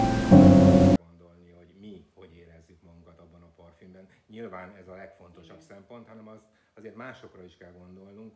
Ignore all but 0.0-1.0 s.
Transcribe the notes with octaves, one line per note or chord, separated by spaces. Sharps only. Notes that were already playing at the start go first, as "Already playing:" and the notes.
Already playing: A#1 A2 G3 C4 G5
G1 F#2 D3 F#3 C4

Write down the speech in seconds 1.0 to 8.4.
gondolni, hogy mi hogy érezzük magunkat abban a parfümben. Nyilván ez a legfontosabb Igen. szempont, hanem az, azért másokra is kell gondolnunk,